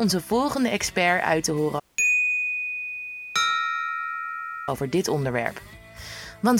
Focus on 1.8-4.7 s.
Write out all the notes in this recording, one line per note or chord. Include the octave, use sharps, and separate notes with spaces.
D#7
E6 F6 A#6 D7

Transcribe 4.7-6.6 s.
over dit onderwerp. Want